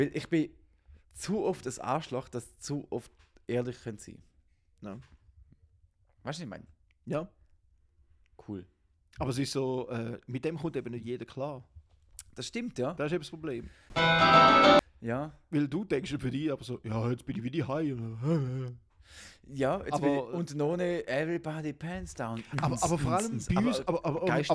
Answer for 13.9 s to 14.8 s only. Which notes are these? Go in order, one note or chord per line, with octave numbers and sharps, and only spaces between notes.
E3 B4 C5 F#5
B3 C4 E4 G4
A3 B3 D#4 E5 A#5
C#4 A4
F3 G3 C4 D4 F4